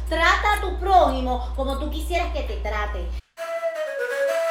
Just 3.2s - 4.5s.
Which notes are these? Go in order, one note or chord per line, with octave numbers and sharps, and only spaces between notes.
E5
D#5
C#5
B4
C#5
E5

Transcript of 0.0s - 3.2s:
Trata a tu prójimo como tú quisieras que te trate.